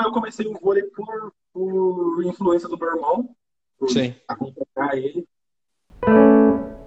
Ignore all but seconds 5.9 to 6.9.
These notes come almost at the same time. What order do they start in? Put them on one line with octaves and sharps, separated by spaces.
B4 A3 D5 C#4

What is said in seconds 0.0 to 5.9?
eu comecei o vôlei por, por influência do meu irmão, por Sim. acompanhar ele.